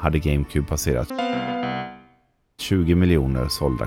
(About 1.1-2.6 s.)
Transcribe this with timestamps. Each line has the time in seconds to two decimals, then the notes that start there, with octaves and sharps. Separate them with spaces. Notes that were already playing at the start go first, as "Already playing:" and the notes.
Already playing: C4
1.19 B3 F5
1.33 C2
1.48 B3
1.63 C2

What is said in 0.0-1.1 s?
hade GameCube passerat